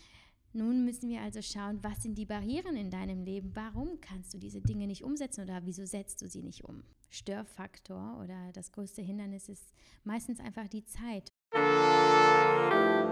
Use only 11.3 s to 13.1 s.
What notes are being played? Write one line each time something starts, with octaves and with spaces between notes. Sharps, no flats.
D3 F3 A#3 D4 F4 A4
G2 F3 A3 E4 G4